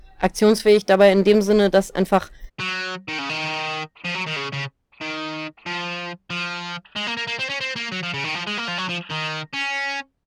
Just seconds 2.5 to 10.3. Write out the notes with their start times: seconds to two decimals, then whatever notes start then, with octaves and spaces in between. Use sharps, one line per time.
2.60 F#3
3.08 D#3
3.18 C#3
3.29 D#3
4.05 F3
4.15 F#3
4.27 D#3
4.36 C#3
4.53 C#3
5.01 D#3
5.66 F3
6.30 F3
6.96 G#3
7.07 A#3
7.17 A#3
7.27 A#3
7.39 C4
7.49 C#4
7.60 C4
7.76 A#3
7.92 F#3
8.03 F3
8.14 C#3
8.24 D#3
8.35 F3
8.47 G#3
8.57 A#3
8.68 F3
8.78 F#3
8.89 F3
9.11 D#3
9.54 C#4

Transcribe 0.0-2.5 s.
Aktionsfähig dabei in dem Sinne, dass einfach